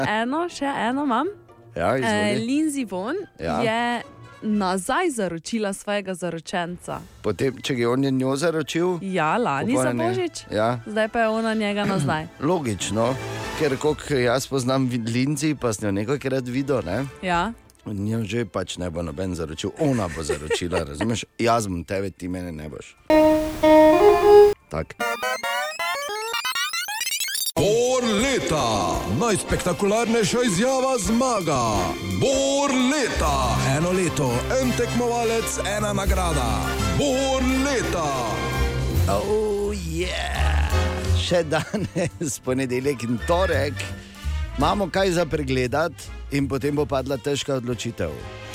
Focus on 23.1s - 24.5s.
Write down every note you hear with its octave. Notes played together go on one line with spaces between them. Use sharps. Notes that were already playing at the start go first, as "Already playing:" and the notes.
Already playing: D#4
D#4
F4
G#4
F4
G#4